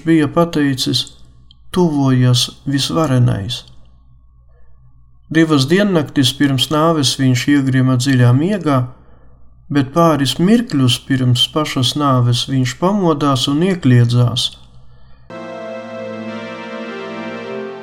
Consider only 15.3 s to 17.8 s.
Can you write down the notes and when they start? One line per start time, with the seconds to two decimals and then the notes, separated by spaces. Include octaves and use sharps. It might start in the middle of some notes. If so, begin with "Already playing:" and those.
Already playing: A2 F3 A#3 C5 E5
16.26 A#4 D5
16.87 G4
17.48 C3 F3 A3 C4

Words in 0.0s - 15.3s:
bija pateicis: Tuvojas visvarenais. Divas diennaktis pirms nāves viņš iegrima dziļā miegā, bet pāris mirkļus pirms pašas nāves viņš pamodās un iekļiedzās.